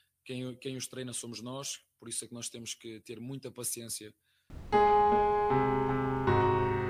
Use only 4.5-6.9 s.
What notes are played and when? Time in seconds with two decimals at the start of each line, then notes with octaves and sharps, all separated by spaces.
4.72 G#3 G#4
5.12 G#3
5.50 C3
5.89 C3
6.27 G#2 F#4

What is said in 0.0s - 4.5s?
quem, quem os treina somos nós, por isso é que nós temos que ter muita paciência